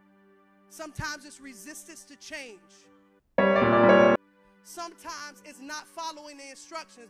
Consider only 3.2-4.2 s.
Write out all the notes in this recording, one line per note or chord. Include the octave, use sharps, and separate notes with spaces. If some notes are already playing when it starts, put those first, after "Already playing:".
G3 C#5
D5
A#2
D5
G3
C#5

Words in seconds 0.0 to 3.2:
Sometimes it's resistance to change.